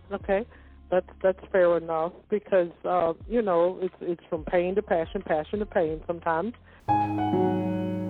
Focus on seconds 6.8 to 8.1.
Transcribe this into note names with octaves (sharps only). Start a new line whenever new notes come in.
G#2 G#5
F#5
F#3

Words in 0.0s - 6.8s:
Okay. That's that's fair enough because uh you know it's it's from pain to passion passion to pain sometimes.